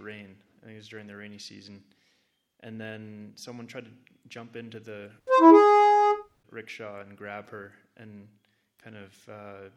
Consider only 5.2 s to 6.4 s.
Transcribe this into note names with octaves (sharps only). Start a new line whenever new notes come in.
C5
E4
G#4